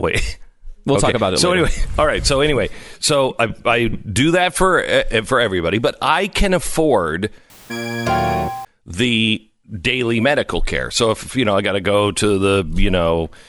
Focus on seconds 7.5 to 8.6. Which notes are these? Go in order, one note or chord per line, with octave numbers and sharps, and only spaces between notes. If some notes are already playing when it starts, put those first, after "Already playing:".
A#2 G#6 D7
D#2 F#3 A3 F5 G5 C6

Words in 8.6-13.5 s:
the daily medical care. So if you know I got to go to the you know